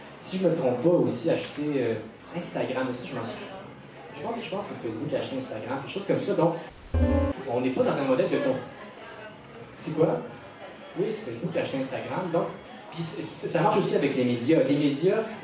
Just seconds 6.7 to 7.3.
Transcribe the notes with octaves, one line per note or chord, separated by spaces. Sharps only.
E2 C4
D4
C#4